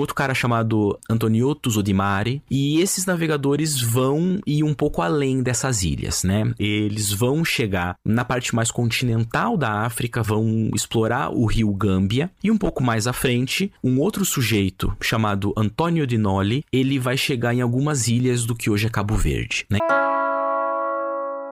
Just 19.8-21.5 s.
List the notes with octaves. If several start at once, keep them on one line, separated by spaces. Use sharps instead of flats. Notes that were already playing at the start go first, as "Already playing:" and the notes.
Already playing: E4
C#4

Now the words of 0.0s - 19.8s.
um outro cara chamado Antoniotto Zodimari, e esses navegadores vão ir um pouco além dessas ilhas, né? Eles vão chegar na parte mais continental da África, vão explorar o rio Gâmbia, e um pouco mais à frente, um outro sujeito chamado Antônio Di Noli, ele vai chegar em algumas ilhas do que hoje é Cabo Verde, né?